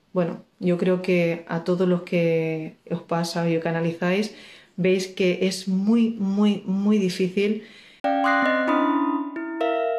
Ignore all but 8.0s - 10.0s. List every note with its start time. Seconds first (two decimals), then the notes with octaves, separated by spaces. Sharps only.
8.04 C#4 D5 F5 G5
8.24 C6 D6 D#6 F#6 A#6 C7
8.42 C4 D#5
8.67 C#4 D4 E4 B5 C6 D#6
9.36 E4
9.61 A#4 E5 F5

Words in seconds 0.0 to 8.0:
bueno, yo creo que a todos los que os pasa os canalizáis, veis que es muy, muy, muy difícil